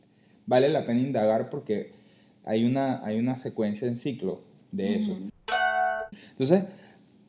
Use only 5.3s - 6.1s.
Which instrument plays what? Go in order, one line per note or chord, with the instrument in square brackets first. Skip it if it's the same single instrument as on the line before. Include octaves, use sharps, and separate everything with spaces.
[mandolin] A3 F#5